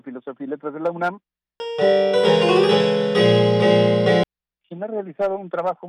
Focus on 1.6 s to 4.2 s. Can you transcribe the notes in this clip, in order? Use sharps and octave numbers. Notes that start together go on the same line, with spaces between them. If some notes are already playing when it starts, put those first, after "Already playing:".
Already playing: A#4
D3 G3
B4
C#3 E3 G#3 A#4
F4
F#4
G4
G#4
C#3 E3 G#3 A4
A#2 F3 G#3 G#4
A#2 F3 G#3
D3 F3 G#3